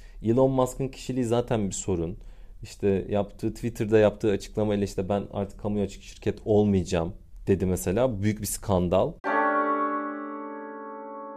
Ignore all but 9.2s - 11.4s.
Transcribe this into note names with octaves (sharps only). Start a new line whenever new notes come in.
A3 C#4 D4 G4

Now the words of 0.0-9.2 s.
Elon Musk'ın kişiliği zaten bir sorun. İşte yaptığı Twitter'da yaptığı açıklamayla işte ben artık kamuya açık şirket olmayacağım dedi mesela. Büyük bir skandal.